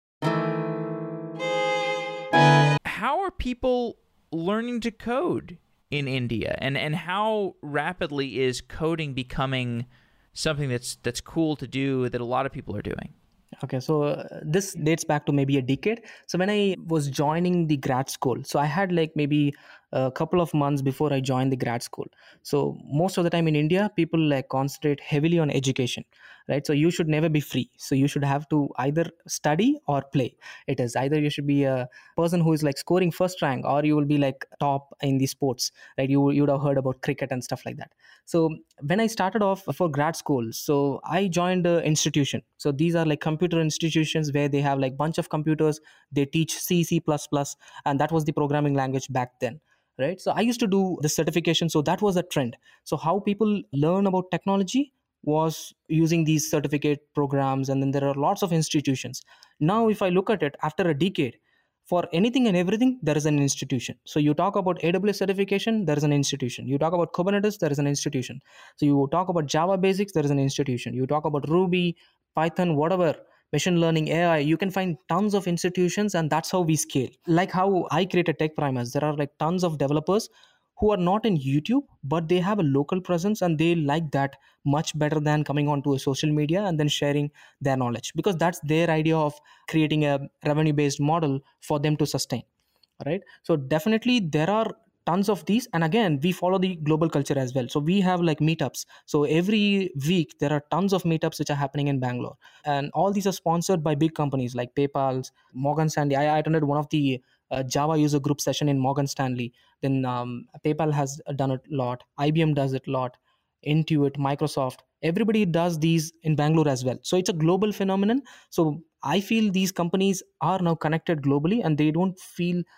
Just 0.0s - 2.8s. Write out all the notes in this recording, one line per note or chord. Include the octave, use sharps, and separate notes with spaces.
D#3 E3 A3
G#4 C5
D3 B3 E4 A#4 B4 D#5 G#5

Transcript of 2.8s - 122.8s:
How are people learning to code in India? And, and how rapidly is coding becoming something that's that's cool to do that a lot of people are doing? Okay, so uh, this dates back to maybe a decade. So when I was joining the grad school, so I had like maybe a couple of months before I joined the grad school. So most of the time in India, people like concentrate heavily on education, right? So you should never be free. So you should have to either study or play. It is either you should be a person who is like scoring first rank, or you will be like top in the sports, right? You you would have heard about cricket and stuff like that. So when I started off for grad school, so I joined an institution. So these are like computer institutions where they have like bunch of computers. They teach C, C++, and that was the programming language back then right? So i used to do the certification. So that was a trend. So how people learn about technology was using these certificate programs and then there are lots of institutions. Now if i look at it after a decade for anything and everything there is an institution. So you talk about aws certification there is an institution. You talk about kubernetes there is an institution. So you talk about java basics there is an institution. You talk about ruby python whatever machine learning ai you can find tons of institutions and that's how we scale. Like how i created TechPrimers there are like tons of developers who are not in youtube but they have a local presence and they like that much better than coming onto a social media and then sharing their knowledge because that's their idea of creating a revenue based model for them to sustain right? So definitely there are tons of these. And again we follow the global culture as well. So we have like meetups. So every week there are tons of meetups which are happening in bangalore. And all these are sponsored by big companies like paypal's morgan stanley. I attended one of the uh, java user group session in morgan stanley. Then um, paypal has done it a lot. Ibm does it a lot. Intuit microsoft. Everybody does these in bangalore as well. So it's a global phenomenon. So i feel these companies are now connected globally and they don't feel